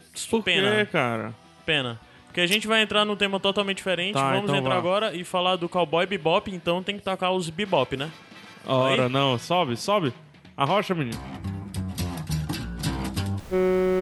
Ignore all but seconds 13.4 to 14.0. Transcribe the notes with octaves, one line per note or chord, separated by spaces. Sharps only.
F#3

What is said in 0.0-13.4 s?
Por Pena. quê, cara? Pena. Porque a gente vai entrar num tema totalmente diferente. Tá, Vamos então entrar vá. agora e falar do cowboy bebop, então tem que tocar os bebop, né? Ora, Aí? não. Sobe, sobe. Arrocha, menino.